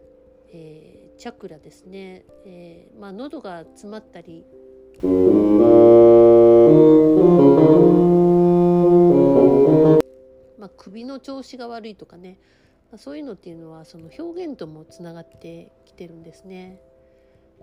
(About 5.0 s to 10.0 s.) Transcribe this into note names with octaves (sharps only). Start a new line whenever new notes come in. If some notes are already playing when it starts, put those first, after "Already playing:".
F#2
A#2
G#2
A#2
D#3
F#3
F3
C#3
D#3
D#3
F3
F3
C#3
B2
C#3
D#3
D#3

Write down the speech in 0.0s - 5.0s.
えー、チャクラですね、えー、まあ、喉が詰まったり、